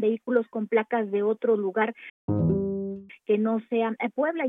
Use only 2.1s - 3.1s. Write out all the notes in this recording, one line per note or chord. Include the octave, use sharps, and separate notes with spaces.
G#2
E2
G3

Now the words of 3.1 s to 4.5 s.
que no sea Puebla